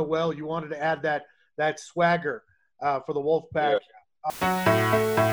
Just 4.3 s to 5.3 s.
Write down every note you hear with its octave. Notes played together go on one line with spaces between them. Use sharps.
F#3 F#4
A2
A3
A2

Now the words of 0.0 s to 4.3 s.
well you wanted to add that that swagger uh, for the Wolfpack. Yeah.